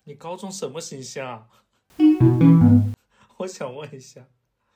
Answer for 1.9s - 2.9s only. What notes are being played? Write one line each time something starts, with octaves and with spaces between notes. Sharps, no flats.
D#4 F#4
B2 E4
E3 C#4
G#2 B3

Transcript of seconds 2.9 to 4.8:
我想问一下。